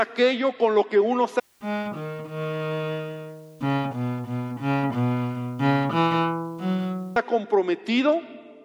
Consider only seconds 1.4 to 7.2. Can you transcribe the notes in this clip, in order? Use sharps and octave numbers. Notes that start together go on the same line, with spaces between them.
G#3
D#3
D#3
C#3
B2
B2
C#3
B2
C#3
E3
F#3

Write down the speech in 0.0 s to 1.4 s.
aquello con lo que uno se